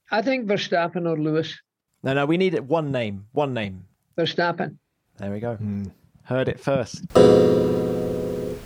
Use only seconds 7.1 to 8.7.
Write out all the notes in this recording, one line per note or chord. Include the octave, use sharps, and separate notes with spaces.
F2 G#2 B2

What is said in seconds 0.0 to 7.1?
I think Verstappen or Lewis. No, no, we need one name. One name. Verstappen. There we go. Mm. Heard it first.